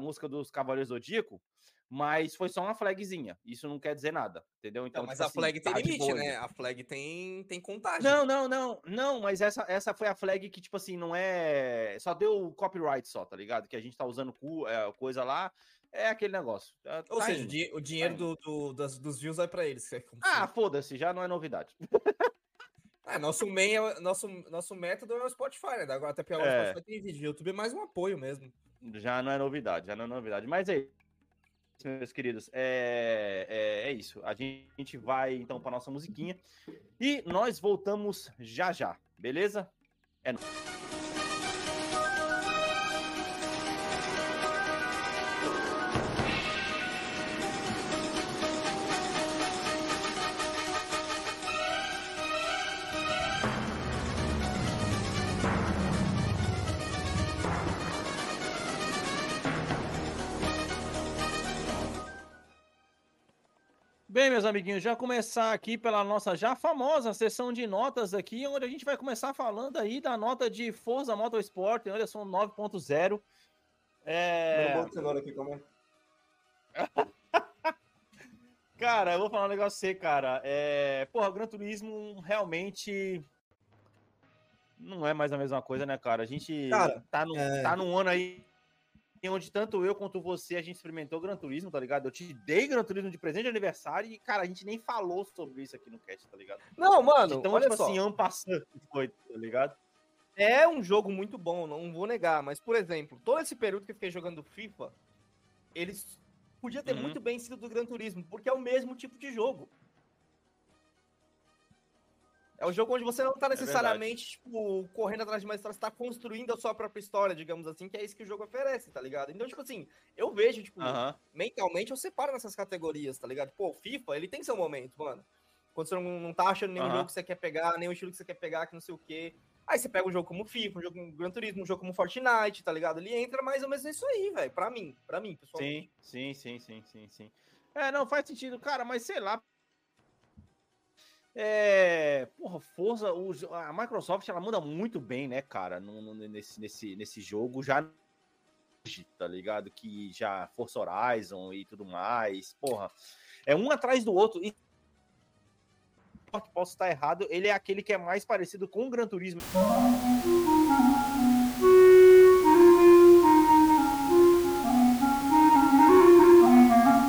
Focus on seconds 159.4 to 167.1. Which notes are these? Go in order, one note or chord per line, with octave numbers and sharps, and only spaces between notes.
F#3
G#3
A#3
B3
B3
F4
D#4
C#4
B3
C#4
B3
F#4
D#4
F4
F4
F4
D#4
D#4
D#4
C#4
F4
C#4
A#3
B3
C#4
D#4
D#4
C#4
C#4
D#4
F#4
F4
D#4
F4
A#3
B3
A#3
C#4